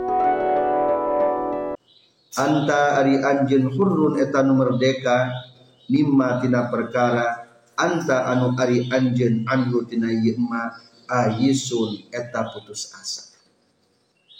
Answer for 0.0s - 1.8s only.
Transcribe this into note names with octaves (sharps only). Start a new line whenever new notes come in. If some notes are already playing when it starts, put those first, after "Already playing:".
Already playing: B3 F#4
E4 G#4
D3 E5 F#5
F#3 E5
B3 D5
E4
D3 D5
F#3
D4 D5
E3
E3 E5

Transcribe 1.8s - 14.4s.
Anta ari anjeun hurrun eta nu merdeka mimma tina perkara anta anu ari anjen anhu tina yema ayisun eta putus asa.